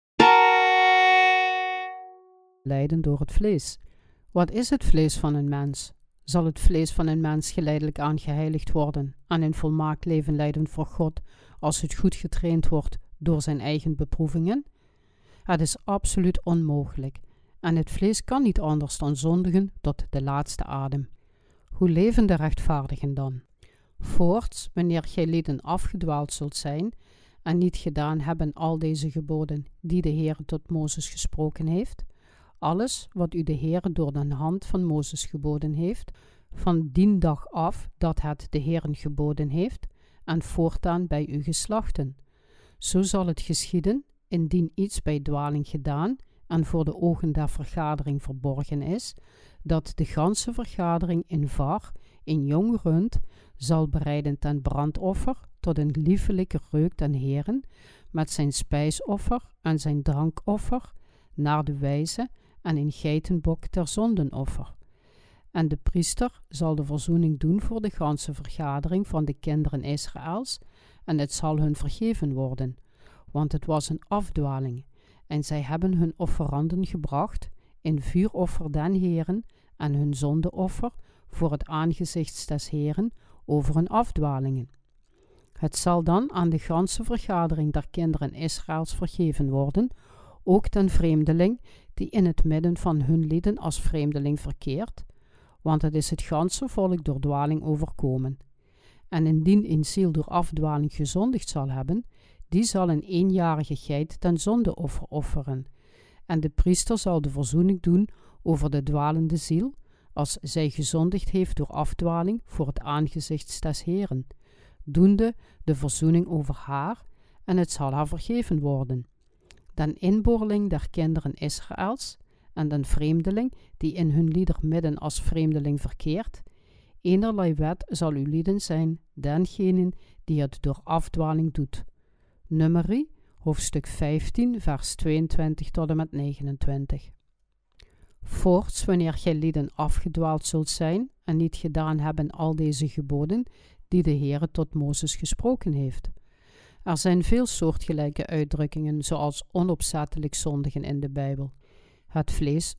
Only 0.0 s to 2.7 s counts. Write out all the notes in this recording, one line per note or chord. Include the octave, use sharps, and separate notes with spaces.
F#4 A#4 A5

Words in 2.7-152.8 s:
leiden door het vlees. Wat is het vlees van een mens? Zal het vlees van een mens geleidelijk aangeheiligd worden en een volmaakt leven leiden voor God als het goed getraind wordt door zijn eigen beproevingen? Het is absoluut onmogelijk en het vlees kan niet anders dan zondigen tot de laatste adem. Hoe leven de rechtvaardigen dan? Voorts, wanneer gij lieden afgedwaald zult zijn en niet gedaan hebben al deze geboden die de Heer tot Mozes gesproken heeft, alles wat u de Heer door de hand van Mozes geboden heeft, van dien dag af dat het de Heer geboden heeft, en voortaan bij uw geslachten. Zo zal het geschieden, indien iets bij dwaling gedaan en voor de ogen der vergadering verborgen is, dat de ganse vergadering in var een jong rund zal bereiden ten brandoffer tot een liefelijke reuk ten Heren, met zijn spijsoffer en zijn drankoffer, naar de wijze en een geitenbok ter zondenoffer. En de priester zal de verzoening doen voor de ganse vergadering van de kinderen Israëls, en het zal hun vergeven worden, want het was een afdwaling, en zij hebben hun offeranden gebracht in vuuroffer den Heren en hun zondeoffer voor het aangezicht des Heren over hun afdwalingen. Het zal dan aan de ganse vergadering der kinderen Israëls vergeven worden, ook ten vreemdeling die in het midden van hun lieden als vreemdeling verkeert, want het is het ganse volk door dwaling overkomen. En indien een ziel door afdwaling gezondigd zal hebben, die zal een eenjarige geit ten zondeoffer offeren. En de priester zal de verzoening doen over de dwalende ziel, als zij gezondigd heeft door afdwaling voor het aangezicht des Heren, doende de verzoening over haar, en het zal haar vergeven worden. Den inboorling der kinderen Israëls en den vreemdeling die in hun lieder midden als vreemdeling verkeert, eenerlei wet zal uw lieden zijn, dengenen die het door afdwaling doet. Nummerie, hoofdstuk 15, vers 22 tot en met 29. Voorts, wanneer gij lieden afgedwaald zult zijn en niet gedaan hebben al deze geboden die de Heere tot Mozes gesproken heeft. Er zijn veel soortgelijke uitdrukkingen, zoals onopzettelijk zondigen in de Bijbel. Het vlees